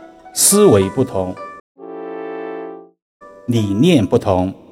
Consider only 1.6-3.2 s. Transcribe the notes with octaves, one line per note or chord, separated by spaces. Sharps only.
F3 C#4 E4 G4 A4